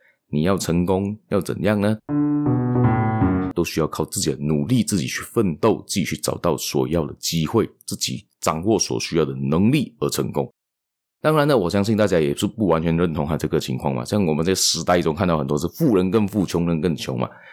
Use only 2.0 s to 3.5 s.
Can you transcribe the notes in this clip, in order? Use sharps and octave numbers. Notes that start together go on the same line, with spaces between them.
D3
B2
B2
A2
F#2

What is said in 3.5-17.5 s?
都需要靠自己的努力，自己去奋斗，自己去找到所要的机会，自己掌握所需要的能力而成功。当然呢，我相信大家也是不完全认同他这个情况嘛。像我们在时代中看到很多是富人更富，穷人更穷嘛。